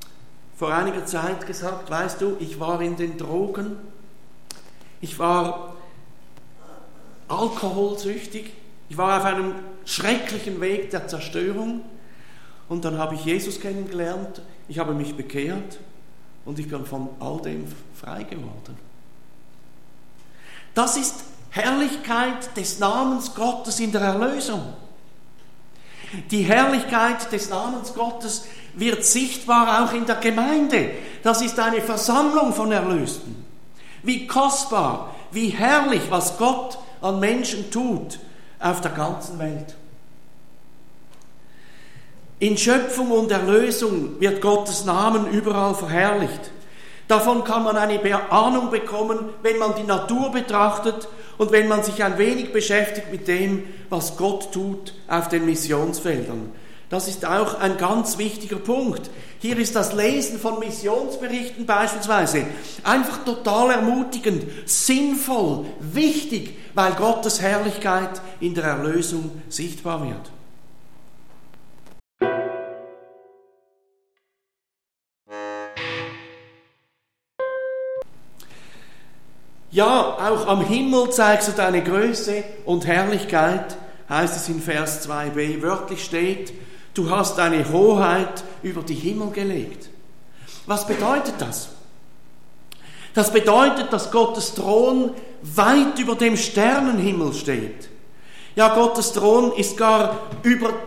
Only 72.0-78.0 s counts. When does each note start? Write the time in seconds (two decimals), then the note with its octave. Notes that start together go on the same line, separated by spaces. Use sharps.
72.22 F#4 G4 B4 C#5 E5
75.29 G#2
75.77 A2 C#3 E3
77.40 C5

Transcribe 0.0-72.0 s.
vor einiger Zeit gesagt, weißt du, ich war in den Drogen, ich war alkoholsüchtig, ich war auf einem schrecklichen Weg der Zerstörung und dann habe ich Jesus kennengelernt, ich habe mich bekehrt und ich bin von all dem frei geworden. Das ist Herrlichkeit des Namens Gottes in der Erlösung. Die Herrlichkeit des Namens Gottes wird sichtbar auch in der Gemeinde. Das ist eine Versammlung von Erlösten. Wie kostbar, wie herrlich, was Gott an Menschen tut auf der ganzen Welt. In Schöpfung und Erlösung wird Gottes Namen überall verherrlicht. Davon kann man eine Ahnung bekommen, wenn man die Natur betrachtet und wenn man sich ein wenig beschäftigt mit dem, was Gott tut auf den Missionsfeldern. Das ist auch ein ganz wichtiger Punkt. Hier ist das Lesen von Missionsberichten beispielsweise einfach total ermutigend, sinnvoll, wichtig, weil Gottes Herrlichkeit in der Erlösung sichtbar wird.